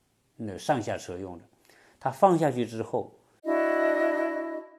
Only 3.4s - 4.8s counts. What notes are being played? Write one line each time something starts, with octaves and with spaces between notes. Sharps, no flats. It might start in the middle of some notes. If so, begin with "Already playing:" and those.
D4 E4 F#4 D#5